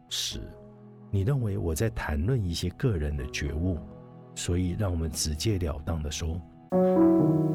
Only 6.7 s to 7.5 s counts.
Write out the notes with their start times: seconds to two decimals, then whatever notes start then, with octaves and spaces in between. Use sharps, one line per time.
6.72 F#3
6.96 E4
7.19 D#3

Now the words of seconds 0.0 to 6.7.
时，你认为我在谈论一些个人的觉悟，所以让我们直截了当的说，